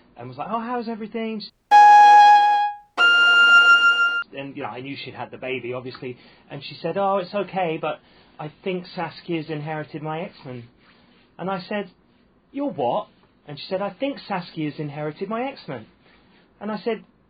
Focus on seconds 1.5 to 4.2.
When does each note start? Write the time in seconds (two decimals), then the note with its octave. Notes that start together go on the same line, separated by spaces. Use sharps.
1.72 G#5
2.99 F6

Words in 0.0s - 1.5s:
and was like, oh, how's everything?